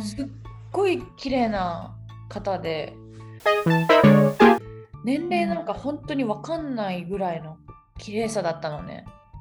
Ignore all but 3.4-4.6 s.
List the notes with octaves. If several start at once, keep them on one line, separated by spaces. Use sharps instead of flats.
G#4 D#5
E3 A5
D#4 E4 A#4 C5 E5 B5
D3 G#3 C#5 D5
A#3 F4 G4 G#4 G#5 A5